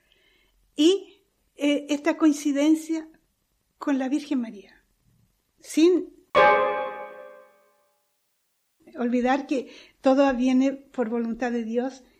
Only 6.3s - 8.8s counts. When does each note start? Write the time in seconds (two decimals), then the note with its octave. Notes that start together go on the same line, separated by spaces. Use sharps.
6.35 G#4 C5 D5 C#6